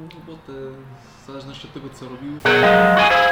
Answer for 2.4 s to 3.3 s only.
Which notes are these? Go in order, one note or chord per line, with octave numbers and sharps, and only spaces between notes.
B2 G#4 A#4 C#5 F#5 G6
F3 F#3 G#3 D#5 F5 G5
F#4 G#4 G#5
E4 G#4 C5 F5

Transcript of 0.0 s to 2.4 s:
robotę, w zależności od tego, co robiłeś.